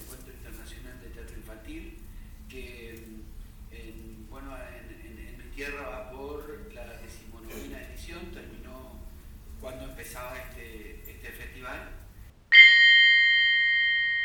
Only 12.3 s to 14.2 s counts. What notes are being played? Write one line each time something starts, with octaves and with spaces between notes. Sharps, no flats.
A#6 C7 G7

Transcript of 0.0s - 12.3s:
Encuentro Internacional de Teatro Infantil, que en, bueno, en, mi tierra va por la decimonovena edición, terminó cuando empezaba este, este festival.